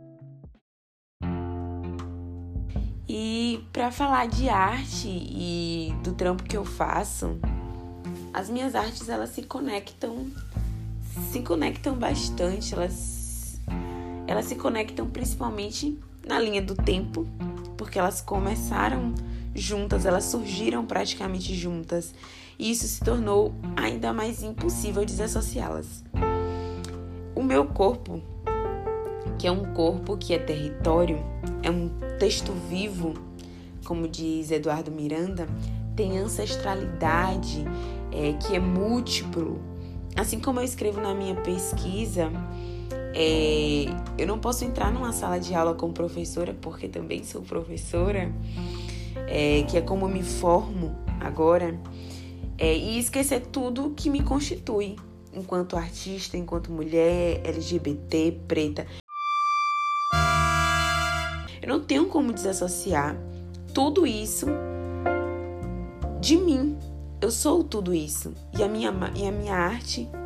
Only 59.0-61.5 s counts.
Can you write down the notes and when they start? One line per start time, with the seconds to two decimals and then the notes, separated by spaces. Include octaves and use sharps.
59.11 D6
60.13 D#2 E4 F5